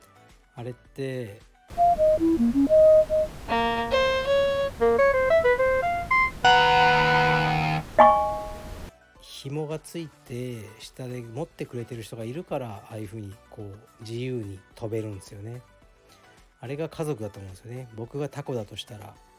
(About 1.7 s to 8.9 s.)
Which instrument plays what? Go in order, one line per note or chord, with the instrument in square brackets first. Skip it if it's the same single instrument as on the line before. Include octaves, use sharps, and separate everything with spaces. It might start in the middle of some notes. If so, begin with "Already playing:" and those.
[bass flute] F5
D#5
E4
A#3
C#4
D#5
D#5
[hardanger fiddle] A#3
C5
C#5
[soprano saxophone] A#3
C#5
C5
E5
B4
C5
F5
C6
[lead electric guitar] D#2 A#5 [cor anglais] B4 [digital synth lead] F#5
[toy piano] D#5 G#5 C#6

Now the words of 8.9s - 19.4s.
紐がついて下で持ってくれてる人がいるからああいう風にこう自由に飛べるんですよね。あれが家族だと思うんですよね。僕がタコだとしたら